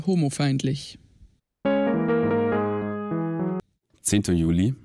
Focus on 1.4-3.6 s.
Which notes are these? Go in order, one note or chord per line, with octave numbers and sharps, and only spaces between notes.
G#3 C#4 C#5
A#3 A#4
E3
A#3 A#4
G#2
A#3 A#4
G#2 G#3 G#4
G#3
E3
F#3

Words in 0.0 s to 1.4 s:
homofeindlich.